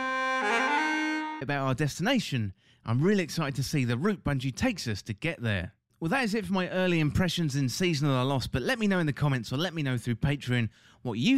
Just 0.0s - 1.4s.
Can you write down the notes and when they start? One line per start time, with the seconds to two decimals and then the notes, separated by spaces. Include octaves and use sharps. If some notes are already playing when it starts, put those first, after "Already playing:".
Already playing: C4
0.42 G#3
0.51 A#3
0.59 C4
0.68 D4
0.78 D#4